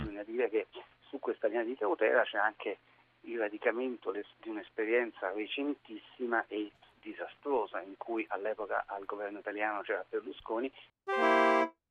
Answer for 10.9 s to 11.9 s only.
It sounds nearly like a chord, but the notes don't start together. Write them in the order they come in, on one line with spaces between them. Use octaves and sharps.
G4 C5 A#3 E4